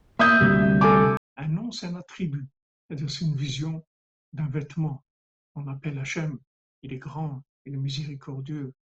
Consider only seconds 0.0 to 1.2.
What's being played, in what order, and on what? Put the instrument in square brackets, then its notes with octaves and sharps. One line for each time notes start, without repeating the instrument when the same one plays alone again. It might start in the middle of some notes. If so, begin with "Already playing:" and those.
[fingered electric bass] A#3 [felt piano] E5 D#6 G6
[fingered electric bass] D2 C3 G3
[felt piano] A4 G#5 D6